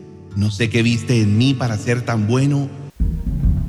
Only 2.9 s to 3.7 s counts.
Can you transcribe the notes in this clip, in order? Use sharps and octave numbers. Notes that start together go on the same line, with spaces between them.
D#3
C#3
F2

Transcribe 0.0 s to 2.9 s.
No sé qué viste en mí para ser tan bueno,